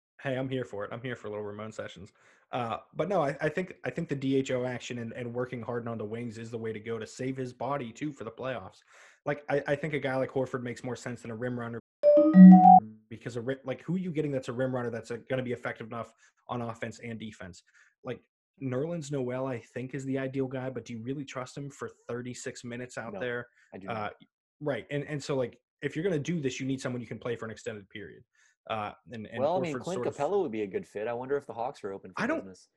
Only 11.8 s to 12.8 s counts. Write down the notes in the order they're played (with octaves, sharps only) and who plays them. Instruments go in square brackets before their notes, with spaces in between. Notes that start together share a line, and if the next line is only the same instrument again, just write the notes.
[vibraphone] D5
D#4
F#3
F#5
G5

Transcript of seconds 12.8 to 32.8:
because a like who are you getting that's a rim runner that's going to be effective enough on offense and defense. Like Nerlens Noel, I think is the ideal guy, but do you really trust him for 36 minutes out No, there? I do Uh, right, and and so like if you're going to do this, you need someone you can play for an extended period. Uh, and, and well, I mean, Clint sort of- Capela would be a good fit. I wonder if the Hawks are open for I don't- business.